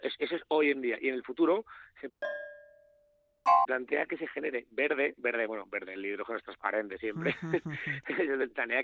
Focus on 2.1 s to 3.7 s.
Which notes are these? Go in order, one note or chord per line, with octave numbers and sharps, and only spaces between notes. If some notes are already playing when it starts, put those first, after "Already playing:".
D5 D#5
F5 G5 G#5 A#5 C6 C#6